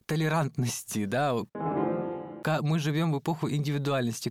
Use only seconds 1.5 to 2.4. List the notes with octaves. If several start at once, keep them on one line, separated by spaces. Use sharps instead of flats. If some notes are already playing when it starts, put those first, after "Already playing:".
G#3
E3
D3
G3
F3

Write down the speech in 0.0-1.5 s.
Толерантности, да?